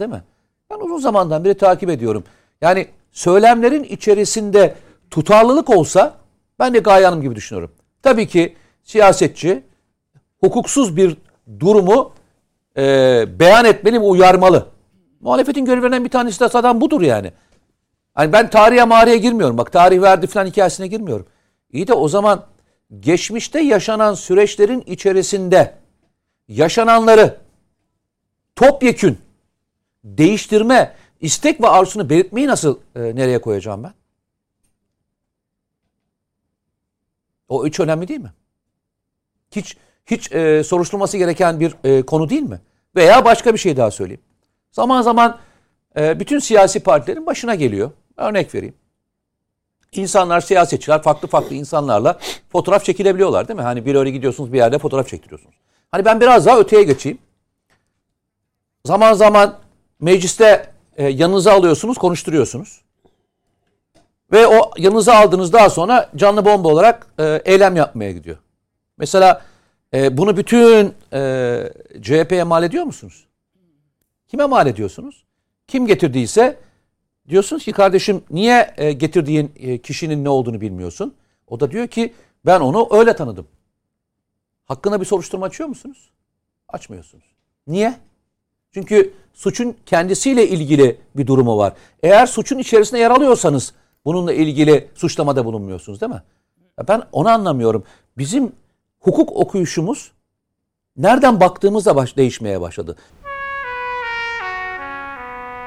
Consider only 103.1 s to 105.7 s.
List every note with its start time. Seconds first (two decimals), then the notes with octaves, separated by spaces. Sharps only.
103.25 C#5
103.64 B4
104.03 A#4
104.41 F#4
104.79 C#4
105.16 B3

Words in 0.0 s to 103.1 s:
değil mi? Ben uzun zamandan beri takip ediyorum. Yani söylemlerin içerisinde tutarlılık olsa ben de Gaye Hanım gibi düşünüyorum. Tabii ki siyasetçi hukuksuz bir durumu e, beyan etmeli ve uyarmalı. Muhalefetin görevlerinden bir tanesi de zaten budur yani. Hani ben tarihe mariye girmiyorum. Bak tarih verdi falan hikayesine girmiyorum. İyi de o zaman geçmişte yaşanan süreçlerin içerisinde yaşananları topyekün değiştirme, istek ve arzusunu belirtmeyi nasıl e, nereye koyacağım ben? O üç önemli değil mi? Hiç hiç e, soruşturulması gereken bir e, konu değil mi? Veya başka bir şey daha söyleyeyim. Zaman zaman e, bütün siyasi partilerin başına geliyor. Örnek vereyim. İnsanlar, siyasetçiler farklı farklı insanlarla fotoğraf çekilebiliyorlar değil mi? Hani bir öyle gidiyorsunuz bir yerde fotoğraf çektiriyorsunuz. Hani ben biraz daha öteye geçeyim. Zaman zaman mecliste e, yanınıza alıyorsunuz, konuşturuyorsunuz. Ve o yanınıza aldığınız daha sonra canlı bomba olarak e, eylem yapmaya gidiyor. Mesela e, bunu bütün e, CHP'ye mal ediyor musunuz? Kime mal ediyorsunuz? Kim getirdiyse diyorsunuz ki kardeşim niye e, getirdiğin e, kişinin ne olduğunu bilmiyorsun? O da diyor ki ben onu öyle tanıdım. Hakkında bir soruşturma açıyor musunuz? Açmıyorsunuz. Niye? Çünkü suçun kendisiyle ilgili bir durumu var. Eğer suçun içerisinde yer alıyorsanız bununla ilgili suçlamada bulunmuyorsunuz değil mi? Ben onu anlamıyorum. Bizim hukuk okuyuşumuz nereden baktığımızda baş, değişmeye başladı.